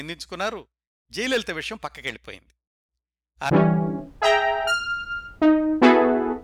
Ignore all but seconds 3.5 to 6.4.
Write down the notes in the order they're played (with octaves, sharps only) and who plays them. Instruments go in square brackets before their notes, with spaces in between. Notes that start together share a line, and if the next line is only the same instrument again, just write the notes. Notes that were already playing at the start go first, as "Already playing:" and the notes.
[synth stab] D3 E3 G3 C#4
G#4 E5 G5 A#5
F6
D#4
B3 E4 F#4 G#4 A4 B4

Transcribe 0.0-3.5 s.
నిందించుకున్నారు. జయలలిత విషయం పక్కకెళ్ళిపోయింది. ఆ